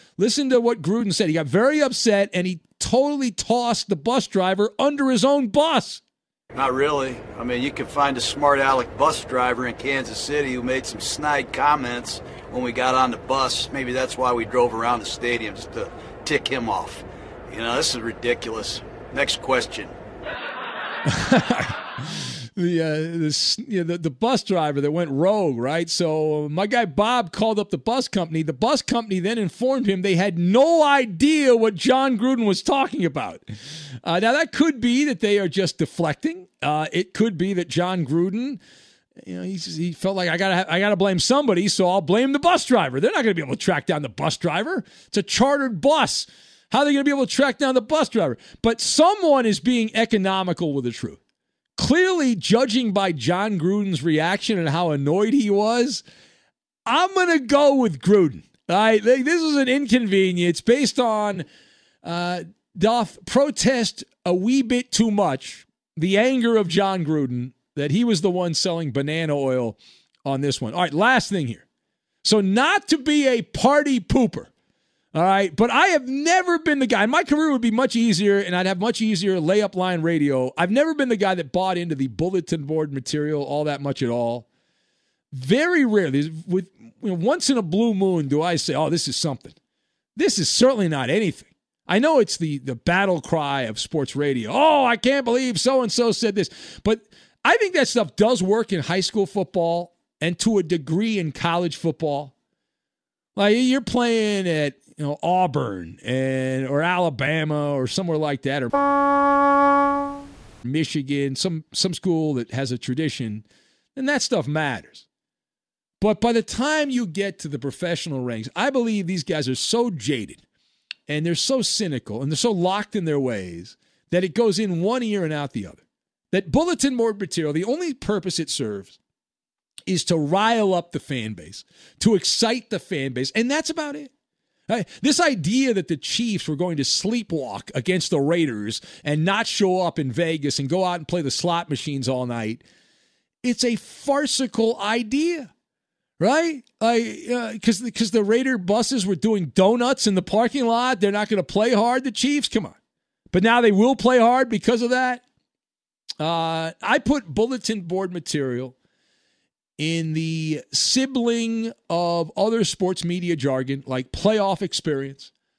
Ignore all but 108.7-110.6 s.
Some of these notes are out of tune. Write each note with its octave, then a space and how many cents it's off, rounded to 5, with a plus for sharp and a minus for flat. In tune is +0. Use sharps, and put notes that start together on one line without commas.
C#4 +25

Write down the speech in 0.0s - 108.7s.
Listen to what Gruden said. He got very upset and he totally tossed the bus driver under his own bus. Not really. I mean, you can find a smart aleck bus driver in Kansas City who made some snide comments when we got on the bus. Maybe that's why we drove around the stadium just to tick him off. You know, this is ridiculous. Next question. the uh, the, you know, the the bus driver that went rogue, right? So my guy Bob called up the bus company. The bus company then informed him they had no idea what Jon Gruden was talking about. Uh, now that could be that they are just deflecting. Uh, it could be that Jon Gruden. You know, he, he felt like I gotta I gotta blame somebody, so I'll blame the bus driver. They're not gonna be able to track down the bus driver. It's a chartered bus. How are they going to be able to track down the bus driver? But someone is being economical with the truth. Clearly, judging by Jon Gruden's reaction and how annoyed he was, I'm going to go with Gruden. All right, this is an inconvenience based on uh, doth protest a wee bit too much the anger of Jon Gruden that he was the one selling banana oil on this one. All right, last thing here. So, not to be a party pooper, all right. But I have never been the guy. My career would be much easier and I'd have much easier layup line radio. I've never been the guy that bought into the bulletin board material all that much at all. Very rarely, with you know, once in a blue moon, do I say, oh, this is something. This is certainly not anything. I know it's the, the battle cry of sports radio. Oh, I can't believe so and so said this. But I think that stuff does work in high school football and to a degree in college football. Like you're playing at you know Auburn and or Alabama or somewhere like that or